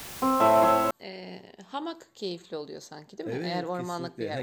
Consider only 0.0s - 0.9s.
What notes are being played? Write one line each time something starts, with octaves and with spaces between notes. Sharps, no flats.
C4
A2 E5
C5 C#5 E5